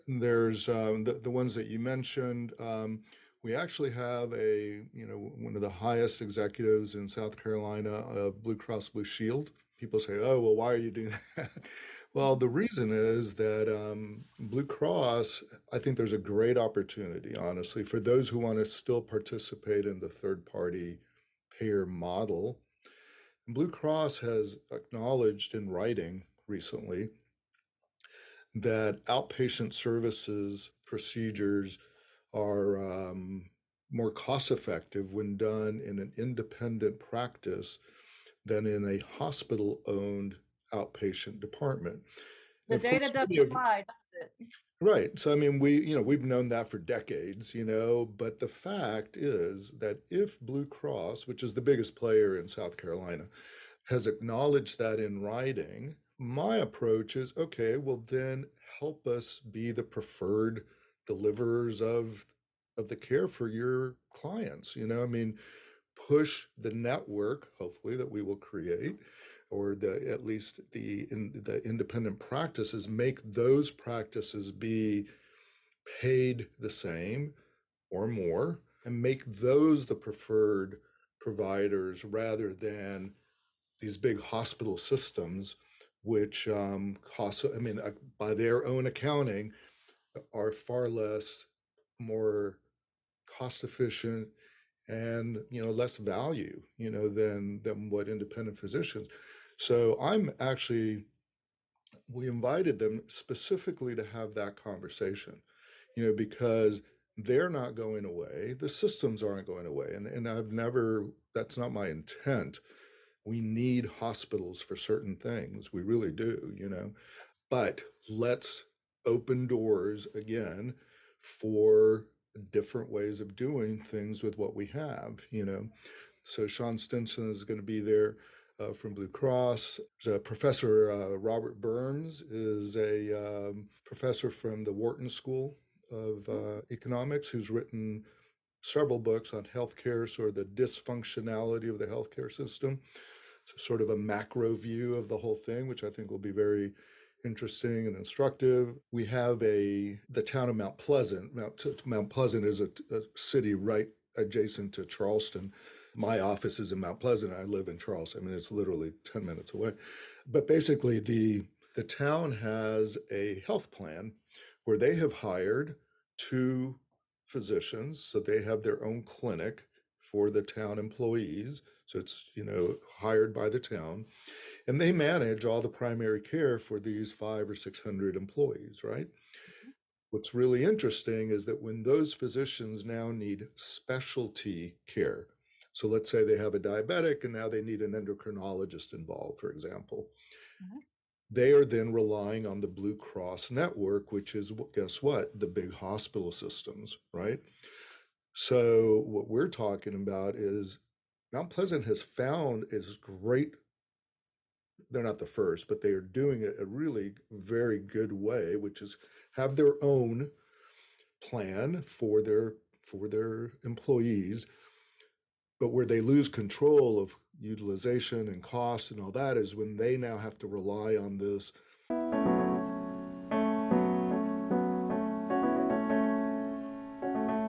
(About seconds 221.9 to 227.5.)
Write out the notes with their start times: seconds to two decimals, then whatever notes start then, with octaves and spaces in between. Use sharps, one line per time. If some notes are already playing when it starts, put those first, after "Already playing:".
Already playing: B3 E4
222.12 A3 C#4
222.25 F#3 B3
222.38 A3 C#4
223.31 A3 C#4
223.71 F#3 B3
224.11 A3 C#4
224.51 F#3 B3
224.90 A3 C#4
225.30 C#4 F#4
225.43 B3 E4
225.56 C#4 F#4
225.70 A3 C#4
225.89 A3 C#4
227.02 C#4 F#4
227.15 A3
227.28 A3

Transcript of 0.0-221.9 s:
Sure, there's um, the the ones that you mentioned. Um, we actually have a, you know, one of the highest executives in South Carolina of Blue Cross Blue Shield. People say, oh, well, why are you doing that? well, the reason is that um, Blue Cross, I think there's a great opportunity, honestly, for those who want to still participate in the third party payer model. Blue Cross has acknowledged in writing recently that outpatient services, procedures, are um, more cost effective when done in an independent practice than in a hospital owned outpatient department. The data doesn't lie, does it? Right. So I mean we you know we've known that for decades, you know, but the fact is that if Blue Cross, which is the biggest player in South Carolina, has acknowledged that in writing, my approach is okay, well, then help us be the preferred deliverers of of the care for your clients. You know, I mean, push the network, hopefully, that we will create, or the at least the in, the independent practices, make those practices be paid the same or more, and make those the preferred providers rather than these big hospital systems, which um, cost. I mean, uh, by their own accounting, are far less more cost efficient and you know less value you know than than what independent physicians. So i'm actually we invited them specifically to have that conversation you know because they're not going away. The systems aren't going away. And, and i've never that's not my intent. We need hospitals for certain things. We really do you know. But let's open doors again for different ways of doing things with what we have, you know. So Sean Stinson is going to be there uh, from Blue Cross. Professor uh, Robert Burns is a um, professor from the Wharton School of uh, Economics who's written several books on healthcare, sort of the dysfunctionality of the healthcare system. So sort of a macro view of the whole thing, which I think will be very interesting and instructive. We have a the town of Mount Pleasant. Mount, Mount Pleasant is a, a city right adjacent to Charleston. My office is in Mount Pleasant. I live in Charleston. I mean, it's literally 10 minutes away. But basically, the the town has a health plan where they have hired two physicians, so they have their own clinic for the town employees. So it's, you know, hired by the town. And they manage all the primary care for these five or 600 employees, right? Mm-hmm. What's really interesting is that when those physicians now need specialty care, so let's say they have a diabetic and now they need an endocrinologist involved, for example. Mm-hmm. They are then relying on the Blue Cross network, which is, guess what? The big hospital systems, right? So, what we're talking about is Mount Pleasant has found is great. They're not the first, but they are doing it a really very good way, which is have their own plan for their for their employees, but where they lose control of utilization and cost and all that is when they now have to rely on this